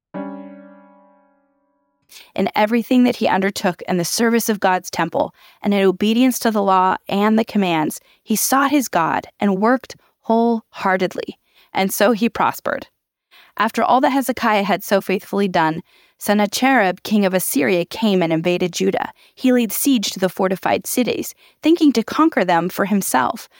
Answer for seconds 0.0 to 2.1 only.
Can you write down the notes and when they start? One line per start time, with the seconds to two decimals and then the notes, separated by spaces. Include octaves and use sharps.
0.14 G3 C#4 D4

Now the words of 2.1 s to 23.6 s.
In everything that he undertook in the service of God's temple and in obedience to the law and the commands, he sought his God and worked wholeheartedly, and so he prospered. After all that Hezekiah had so faithfully done, Sennacherib, king of Assyria, came and invaded Judah. He laid siege to the fortified cities, thinking to conquer them for himself.